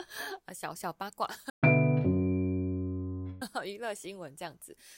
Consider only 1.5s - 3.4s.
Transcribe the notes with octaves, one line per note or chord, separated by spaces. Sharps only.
B2 D3 B3 E5 D7
F#2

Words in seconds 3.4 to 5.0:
娱乐新闻这样子，